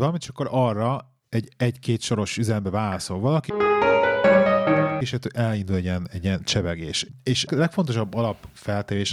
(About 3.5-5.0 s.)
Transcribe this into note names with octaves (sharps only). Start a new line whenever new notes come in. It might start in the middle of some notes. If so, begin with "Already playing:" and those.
Already playing: G#3
G#4
C#4 A#4
B4
G3 C#5
D#5
D#3 C#5